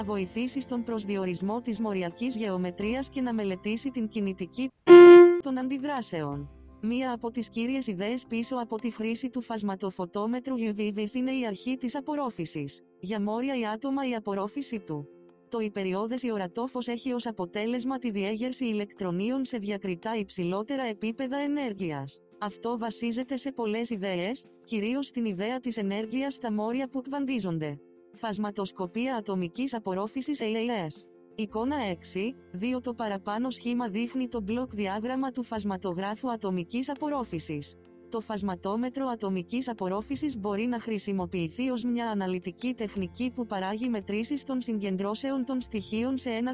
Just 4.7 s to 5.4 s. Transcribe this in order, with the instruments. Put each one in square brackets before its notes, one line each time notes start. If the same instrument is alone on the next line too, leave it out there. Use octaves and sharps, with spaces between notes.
[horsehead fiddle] F4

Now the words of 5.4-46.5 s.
των αντιδράσεων. Μία από τις κύριες ιδέες πίσω από τη χρήση του φασματοφωτόμετρου UV είναι η αρχή της απορρόφησης. Για μόρια ή άτομα η απορρόφηση του. Το υπεριόδες ιορατόφος έχει ως αποτέλεσμα τη διέγερση ηλεκτρονίων σε διακριτά υψηλότερα επίπεδα ενέργειας. Αυτό βασίζεται σε πολλές ιδέες, κυρίως στην ιδέα της ενέργειας στα μόρια που κβαντίζονται. Φασματοσκοπία ατομικής απορρόφησης AAS Εικόνα 6, 2 Το παραπάνω σχήμα δείχνει το μπλοκ διάγραμμα του φασματογράφου ατομικής απορρόφησης. Το φασματόμετρο ατομικής απορρόφησης μπορεί να χρησιμοποιηθεί ως μια αναλυτική τεχνική που παράγει μετρήσεις των συγκεντρώσεων των στοιχείων σε ένα